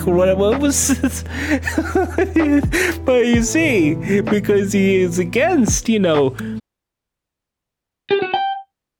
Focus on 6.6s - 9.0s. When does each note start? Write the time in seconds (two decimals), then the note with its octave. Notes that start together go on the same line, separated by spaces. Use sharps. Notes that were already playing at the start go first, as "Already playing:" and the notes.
8.11 G4
8.22 F#4
8.34 G5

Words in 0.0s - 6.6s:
What what was? but you see, because he is against you know,